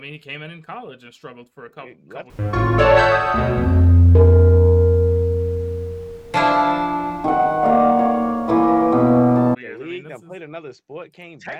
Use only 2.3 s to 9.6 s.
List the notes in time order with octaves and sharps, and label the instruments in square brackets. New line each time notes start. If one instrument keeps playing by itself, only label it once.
[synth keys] G#2
G#1 A2 F4 C#6
A4 C#5 D5 F#5 A5
C#5 E5 F#5 A5 E6 G6
D#6
D2 B2
[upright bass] F2
[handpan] A#4
[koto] F3 D4 E4
[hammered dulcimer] D#3 F#5
A#3 D5 F5
C#5
E3 A#3 B4
B2
A5